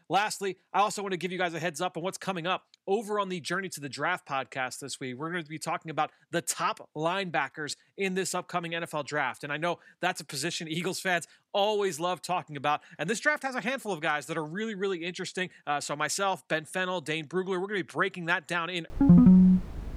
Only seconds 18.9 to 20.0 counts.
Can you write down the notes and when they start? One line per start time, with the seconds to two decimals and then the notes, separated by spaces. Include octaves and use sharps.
19.01 C#4
19.09 F3
19.18 B3
19.26 F#3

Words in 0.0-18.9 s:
Lastly, I also want to give you guys a heads up on what's coming up over on the Journey to the Draft podcast this week. We're going to be talking about the top linebackers in this upcoming NFL draft. And I know that's a position Eagles fans always love talking about. And this draft has a handful of guys that are really, really interesting. Uh, so, myself, Ben Fennell, Dane Brugler, we're going to be breaking that down in